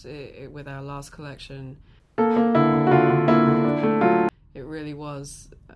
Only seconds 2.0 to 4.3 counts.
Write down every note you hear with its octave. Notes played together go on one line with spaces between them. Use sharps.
A#3 A4
A#3
D3 E4
D3
F#4
D3 F4
D3
A#3 E4
D3
D4
A3
F#3 F4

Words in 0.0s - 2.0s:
It, it, with our last collection,